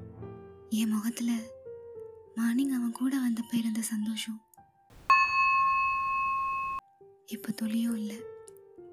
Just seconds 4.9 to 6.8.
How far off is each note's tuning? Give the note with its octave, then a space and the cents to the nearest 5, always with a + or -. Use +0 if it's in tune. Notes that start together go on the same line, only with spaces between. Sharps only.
C#6 -45